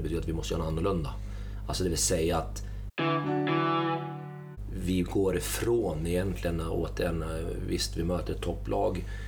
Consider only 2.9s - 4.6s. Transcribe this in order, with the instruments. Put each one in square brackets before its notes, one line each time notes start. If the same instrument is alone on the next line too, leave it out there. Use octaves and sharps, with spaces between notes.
[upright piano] D3 [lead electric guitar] E3
[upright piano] F#3 D4 F#4
[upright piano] D3 [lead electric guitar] E3